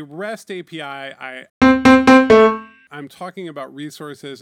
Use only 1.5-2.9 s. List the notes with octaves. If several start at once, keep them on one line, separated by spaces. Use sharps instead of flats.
C4
C4
C4
A3